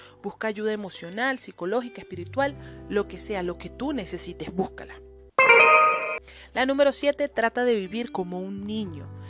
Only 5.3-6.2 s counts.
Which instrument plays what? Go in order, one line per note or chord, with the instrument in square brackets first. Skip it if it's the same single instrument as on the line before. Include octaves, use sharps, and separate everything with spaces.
[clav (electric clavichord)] C5
A#4
D#5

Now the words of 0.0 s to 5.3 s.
Busca ayuda emocional, psicológica, espiritual, lo que sea, lo que tú necesites, búscala.